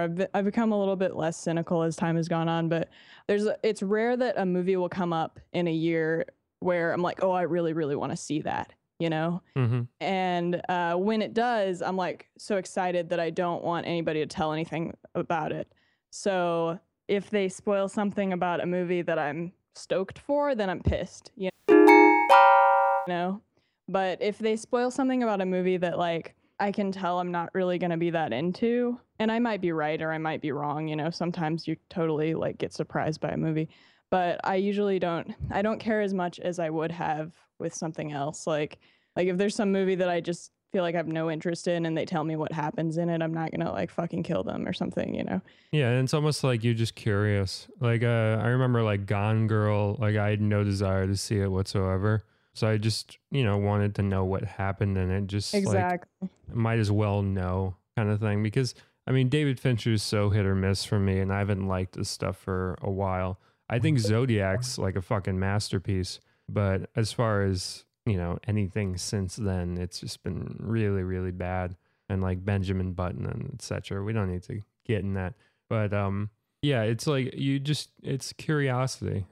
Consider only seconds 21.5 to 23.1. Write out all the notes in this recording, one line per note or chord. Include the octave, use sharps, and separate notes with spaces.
D#4 F4 G#4
G#5 A#5 C#7
C#5 G5 A#5 B5 D6 F6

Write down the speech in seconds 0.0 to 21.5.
I've, I've become a little bit less cynical as time has gone on, but there's a, it's rare that a movie will come up in a year where I'm like, oh, I really, really want to see that, you know? Mm-hmm. And uh, when it does, I'm like so excited that I don't want anybody to tell anything about it. So if they spoil something about a movie that I'm stoked for, then I'm pissed, you